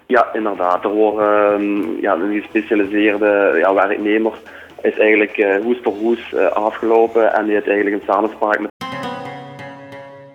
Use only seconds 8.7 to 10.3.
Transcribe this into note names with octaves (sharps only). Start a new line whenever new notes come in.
C4
C#3
B3
C#3
C#3
C#3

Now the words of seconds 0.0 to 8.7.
Ja, inderdaad. Er worden um, ja, een gespecialiseerde ja, werknemer is eigenlijk uh, hoes per hoes uh, afgelopen en die heeft eigenlijk in samenspraak met